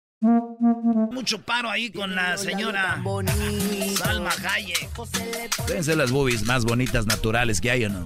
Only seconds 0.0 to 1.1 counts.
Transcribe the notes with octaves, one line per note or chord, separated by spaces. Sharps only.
A3
A#3
A#3
A#3
A3